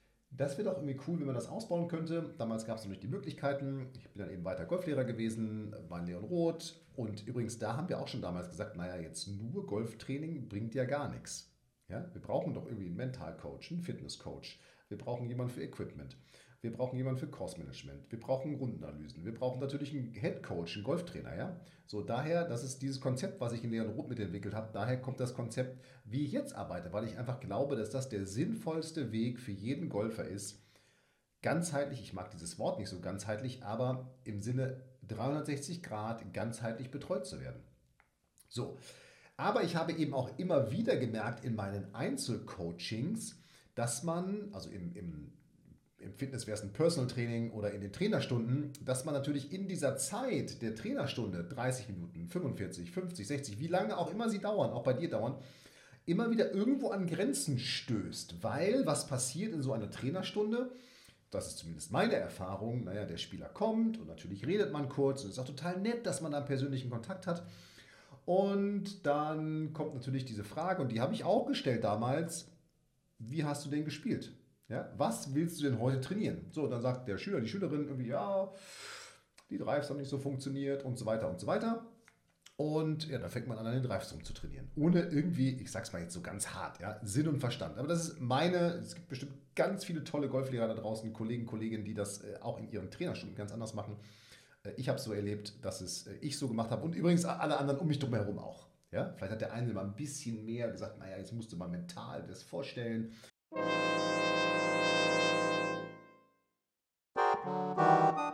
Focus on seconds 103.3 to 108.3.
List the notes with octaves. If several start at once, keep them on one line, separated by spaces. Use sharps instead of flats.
A1 F3 G3 D#4 B4 C5
F#4 G#4 A#4 C5 D5 G5
D3 F#3
D#3 E3 G3 F#4 G4
D4 D#6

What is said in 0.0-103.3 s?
das wäre doch irgendwie cool, wenn man das ausbauen könnte. Damals gab es noch nicht die Möglichkeiten. Ich bin dann eben weiter Golflehrer gewesen, war in Leon Roth. Und übrigens, da haben wir auch schon damals gesagt, naja, jetzt nur Golftraining bringt ja gar nichts. Ja, wir brauchen doch irgendwie einen Mentalcoach, einen Fitnesscoach. Wir brauchen jemanden für Equipment. Wir brauchen jemanden für Kursmanagement. Wir brauchen Rundenanalysen. Wir brauchen natürlich einen Headcoach, einen Golftrainer. Ja? So daher, das ist dieses Konzept, was ich in Leon Roth mitentwickelt habe. Daher kommt das Konzept, wie ich jetzt arbeite, weil ich einfach glaube, dass das der sinnvollste Weg für jeden Golfer ist. Ganzheitlich, ich mag dieses Wort nicht so ganzheitlich, aber im Sinne 360 Grad ganzheitlich betreut zu werden. So, aber ich habe eben auch immer wieder gemerkt in meinen Einzelcoachings, dass man, also im, im im Fitness wäre es ein Personal Training oder in den Trainerstunden, dass man natürlich in dieser Zeit der Trainerstunde, 30 Minuten, 45, 50, 60, wie lange auch immer sie dauern, auch bei dir dauern, immer wieder irgendwo an Grenzen stößt. Weil was passiert in so einer Trainerstunde? Das ist zumindest meine Erfahrung. Naja, der Spieler kommt und natürlich redet man kurz und es ist auch total nett, dass man da einen persönlichen Kontakt hat. Und dann kommt natürlich diese Frage, und die habe ich auch gestellt damals: Wie hast du denn gespielt? Ja, was willst du denn heute trainieren? So, dann sagt der Schüler, die Schülerin irgendwie, ja, die Drives haben nicht so funktioniert und so weiter und so weiter. Und ja, da fängt man an, an den Drives rum zu trainieren. Ohne irgendwie, ich sag's mal jetzt so ganz hart, ja, Sinn und Verstand. Aber das ist meine, es gibt bestimmt ganz viele tolle Golflehrer da draußen, Kollegen, Kolleginnen, die das äh, auch in ihren Trainerstunden ganz anders machen. Äh, ich habe so erlebt, dass es äh, ich so gemacht habe und übrigens alle anderen um mich drumherum auch. Ja, vielleicht hat der eine mal ein bisschen mehr gesagt, naja, jetzt musst du mal mental das vorstellen.